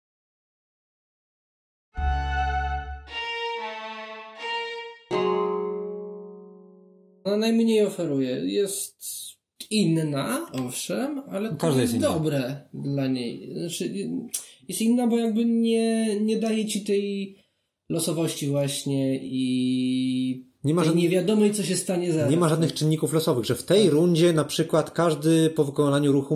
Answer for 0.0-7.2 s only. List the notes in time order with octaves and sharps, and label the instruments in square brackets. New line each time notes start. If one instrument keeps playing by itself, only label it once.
[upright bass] C#2 [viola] A4 F#5
[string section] A#4
A3
A#4
[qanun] F#3 G#3 C6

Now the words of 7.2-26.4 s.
Ona najmniej oferuje. Jest inna, owszem, ale to jest, jest dobre dla niej. Znaczy, jest inna, bo jakby nie, nie daje ci tej losowości właśnie i Nie ma żadnych- niewiadomej, co się stanie zaraz. Nie ma żadnych czynników losowych, że w tej rundzie na przykład każdy po wykonaniu ruchu